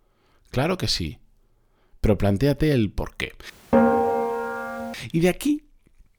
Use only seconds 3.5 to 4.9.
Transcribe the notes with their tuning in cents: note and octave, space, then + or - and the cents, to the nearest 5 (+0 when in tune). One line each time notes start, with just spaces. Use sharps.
A#3 +0 C5 +35 G5 +0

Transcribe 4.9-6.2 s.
Y de aquí,